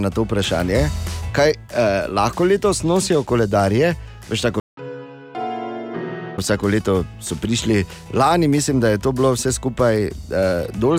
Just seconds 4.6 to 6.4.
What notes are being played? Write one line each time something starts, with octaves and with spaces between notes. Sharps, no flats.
C#3 B4
A#2 C#3 E4 F4 A4 F#5
B2 E3 F#3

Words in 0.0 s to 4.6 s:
na to vprašanje. Kaj eh, lahko letos nosijo koledarje? Veš, tako